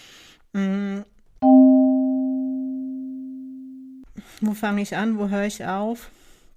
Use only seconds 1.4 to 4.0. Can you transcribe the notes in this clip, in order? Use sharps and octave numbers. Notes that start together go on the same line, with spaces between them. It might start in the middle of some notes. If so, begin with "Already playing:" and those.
C4 D#5 G5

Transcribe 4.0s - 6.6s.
wo fange ich an? Wo höre ich auf?